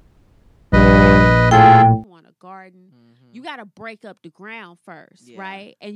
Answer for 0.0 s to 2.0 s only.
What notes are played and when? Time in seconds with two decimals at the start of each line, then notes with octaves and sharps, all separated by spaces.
0.73 A#1 G2 B4 D#5
1.51 A2 F4 G#4 A4 G5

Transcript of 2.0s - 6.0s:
want a garden. Mhm. you got to break up the ground first, Yeah. right? And